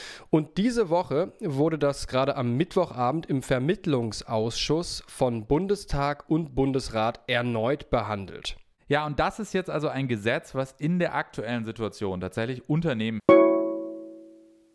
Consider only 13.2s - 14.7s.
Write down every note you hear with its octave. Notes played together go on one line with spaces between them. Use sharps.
E4 F#4 C#5 E5 C#6